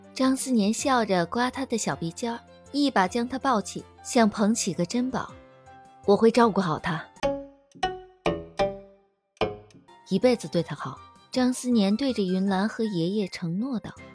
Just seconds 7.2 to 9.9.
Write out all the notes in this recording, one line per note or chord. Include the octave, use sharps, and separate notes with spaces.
C#4
F#4
E2
G3
G#2